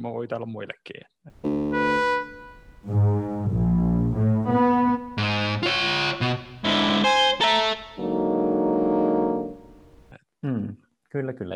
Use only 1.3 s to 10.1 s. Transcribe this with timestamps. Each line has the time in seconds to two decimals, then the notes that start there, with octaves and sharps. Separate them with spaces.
1.44 D2
1.74 B4
2.88 G#2
3.51 A#1
4.16 A2
4.50 B3
5.18 G#2
5.63 F4 C#5
6.21 B2
6.64 G#2 D3 E4
7.04 C5 G#5
7.41 A4 E5 A#5
7.99 D3 F#3 G#3 A#3 D#4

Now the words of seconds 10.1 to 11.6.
Mm, kyllä, kyllä.